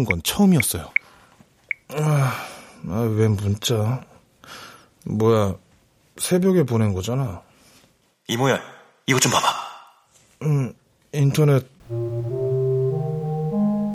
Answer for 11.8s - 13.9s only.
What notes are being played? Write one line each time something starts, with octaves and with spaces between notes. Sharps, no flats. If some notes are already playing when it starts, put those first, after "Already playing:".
A#2
A#2
A#2
C3
D#3
D#3
G#3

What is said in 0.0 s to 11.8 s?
건 처음이었어요. 아, 아, 왜 문자? 뭐야, 새벽에 보낸 거잖아. 이모야, 이거 좀 봐봐. 음, 인터넷